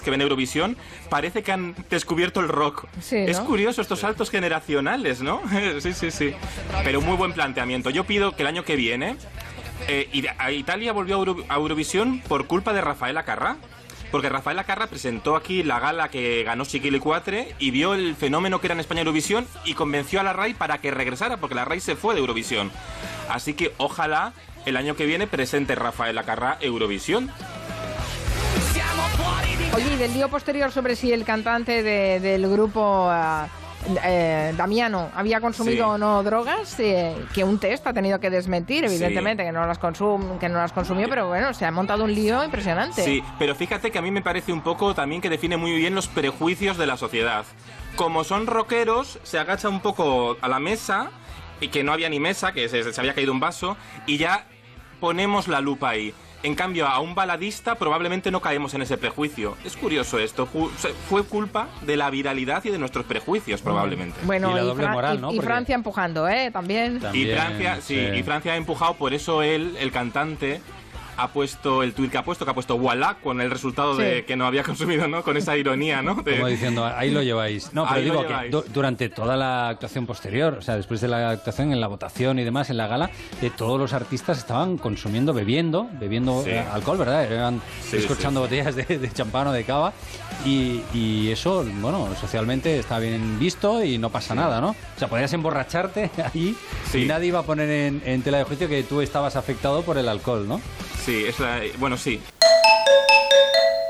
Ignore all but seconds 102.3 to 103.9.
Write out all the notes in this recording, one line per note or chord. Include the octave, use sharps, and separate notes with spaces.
E5
A5
C#5
A5
C#5
E5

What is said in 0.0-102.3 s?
que ven Eurovisión, parece que han descubierto el rock. Sí, ¿no? Es curioso estos saltos generacionales, ¿no? sí, sí, sí. Pero muy buen planteamiento. Yo pido que el año que viene eh, a Italia volvió a, Euro a Eurovisión por culpa de Rafael Acarra. Porque Rafael Acarra presentó aquí la gala que ganó Chiquili 4 y vio el fenómeno que era en España Eurovisión y convenció a la RAI para que regresara, porque la RAI se fue de Eurovisión. Así que ojalá el año que viene presente Rafael Acarra Eurovisión. Oye, del lío posterior sobre si el cantante de, del grupo uh, eh, Damiano había consumido Sí. o no drogas, eh, que un test ha tenido que desmentir, evidentemente, que, no las consum que no las consumió, pero bueno, se ha montado un lío impresionante. Sí, pero fíjate que a mí me parece un poco también que define muy bien los prejuicios de la sociedad. Como son rockeros, se agacha un poco a la mesa y que no había ni mesa, que se, se había caído un vaso y ya ponemos la lupa ahí. En cambio, a un baladista probablemente no caemos en ese prejuicio. Es curioso esto. Fue culpa de la viralidad y de nuestros prejuicios, probablemente. Bueno, Y la doble Fran- moral, ¿no? y Francia empujando, ¿eh? También. Y Francia, sí, sí. y Francia ha empujado, por eso él, el cantante, ha puesto el tuit que ha puesto, que ha puesto voilà con el resultado Sí. de que no había consumido, ¿no? Con esa ironía, ¿no? De- Como diciendo, ahí lo lleváis. No, pero Ahí digo que du- durante toda la actuación posterior, o sea, después de la actuación, en la votación y demás, en la gala, eh, todos los artistas estaban consumiendo, bebiendo, bebiendo Sí. eh, alcohol, ¿verdad? Eran Sí, escorchando botellas de, de champán o de cava. Y, y eso, bueno, socialmente está bien visto y no pasa nada, ¿no? O sea, podías emborracharte Sí. y nadie iba a poner en, en tela de juicio que tú estabas afectado por el alcohol, ¿no? Sí, es la- bueno, sí.